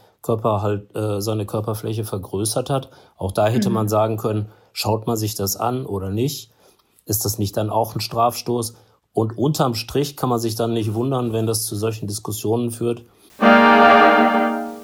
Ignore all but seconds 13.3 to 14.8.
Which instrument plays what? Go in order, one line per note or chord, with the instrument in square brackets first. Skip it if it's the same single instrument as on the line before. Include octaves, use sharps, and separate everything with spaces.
[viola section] G#3 A#3 D#4 D5 F5 G5